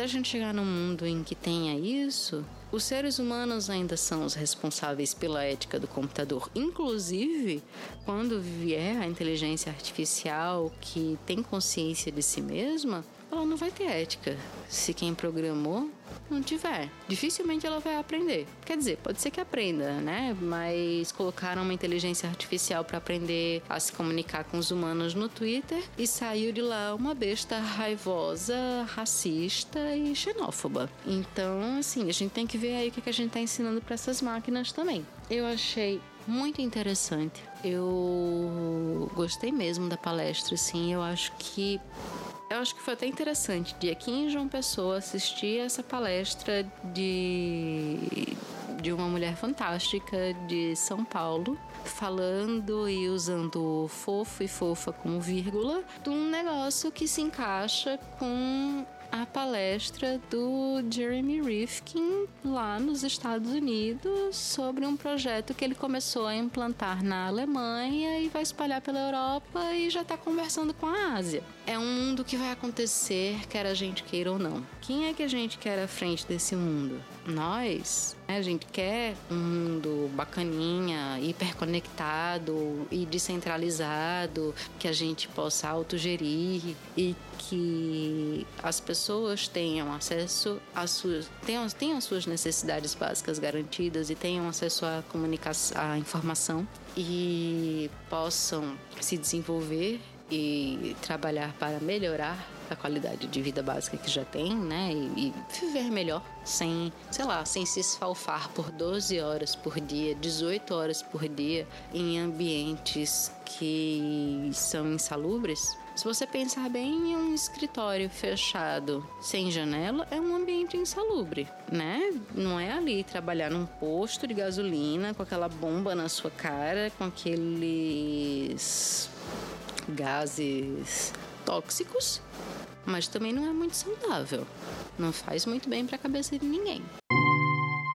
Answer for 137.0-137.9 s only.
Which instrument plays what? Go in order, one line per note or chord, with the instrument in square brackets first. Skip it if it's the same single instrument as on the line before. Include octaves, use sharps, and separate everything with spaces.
[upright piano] B2 D3 [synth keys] C6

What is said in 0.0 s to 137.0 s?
a gente chegar num mundo em que tenha isso, os seres humanos ainda são os responsáveis pela ética do computador. Inclusive, quando vier a inteligência artificial que tem consciência de si mesma, ela não vai ter ética. Se quem programou não tiver, dificilmente ela vai aprender. Quer dizer, pode ser que aprenda, né? Mas colocaram uma inteligência artificial para aprender a se comunicar com os humanos no Twitter e saiu de lá uma besta raivosa, racista e xenófoba. Então, assim, a gente tem que ver aí o que a gente está ensinando para essas máquinas também. Eu achei muito interessante. Eu gostei mesmo da palestra, assim. Eu acho que eu acho que foi até interessante de aqui em João Pessoa assistir essa palestra de, de uma mulher fantástica de São Paulo, falando e usando fofo e fofa como vírgula de um negócio que se encaixa com a palestra do Jeremy Rifkin lá nos Estados Unidos sobre um projeto que ele começou a implantar na Alemanha e vai espalhar pela Europa e já está conversando com a Ásia. É um mundo que vai acontecer, quer a gente queira ou não. Quem é que a gente quer à frente desse mundo? Nós. A gente quer um mundo bacaninha, hiperconectado e descentralizado, que a gente possa autogerir e que as pessoas tenham acesso às suas tenham, tenham as suas necessidades básicas garantidas e tenham acesso à comunicação, à informação e possam se desenvolver e trabalhar para melhorar a qualidade de vida básica que já tem, né? E, e, viver melhor, sem, sei lá, sem se esfalfar por 12 horas por dia, 18 horas por dia em ambientes que são insalubres. Se você pensar bem em um escritório fechado, sem janela, é um ambiente insalubre, né? Não é ali trabalhar num posto de gasolina com aquela bomba na sua cara, com aqueles gases tóxicos, mas também não é muito saudável. Não faz muito bem para a cabeça de ninguém.